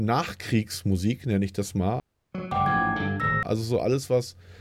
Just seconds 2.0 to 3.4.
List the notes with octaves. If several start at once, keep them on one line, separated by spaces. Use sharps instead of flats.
F#3
F#1 G3 F#5 G5 D6
A1 G#2 F3 G#6
G2 D3
D1 G#1 E6 A#6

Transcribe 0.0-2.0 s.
Nachkriegsmusik, nenne ich das mal.